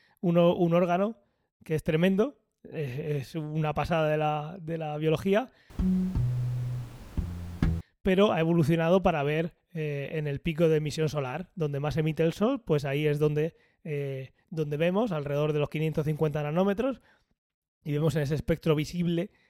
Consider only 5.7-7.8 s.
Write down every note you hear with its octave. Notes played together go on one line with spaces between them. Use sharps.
F#3
B2
F2
E2